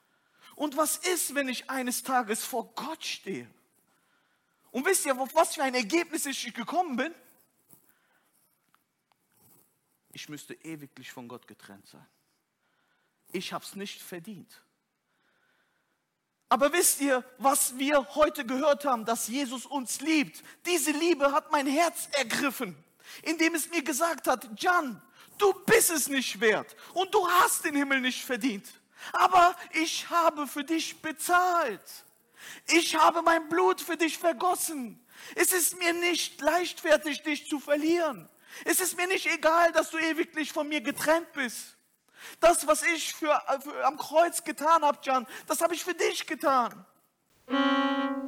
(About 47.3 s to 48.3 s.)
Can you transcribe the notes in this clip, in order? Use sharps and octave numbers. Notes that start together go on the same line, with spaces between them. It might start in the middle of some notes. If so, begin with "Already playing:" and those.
C4 C#4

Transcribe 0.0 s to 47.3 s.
Und was ist, wenn ich eines Tages vor Gott stehe? Und wisst ihr, auf was für ein Ergebnis ich gekommen bin? Ich müsste ewiglich von Gott getrennt sein. Ich habe es nicht verdient. Aber wisst ihr, was wir heute gehört haben, dass Jesus uns liebt? Diese Liebe hat mein Herz ergriffen, indem es mir gesagt hat, Jan, du bist es nicht wert und du hast den Himmel nicht verdient. Aber ich habe für dich bezahlt. Ich habe mein Blut für dich vergossen. Es ist mir nicht leichtfertig, dich zu verlieren. Es ist mir nicht egal, dass du ewiglich von mir getrennt bist. Das, was ich für, für am Kreuz getan habe, Jan, das habe ich für dich getan.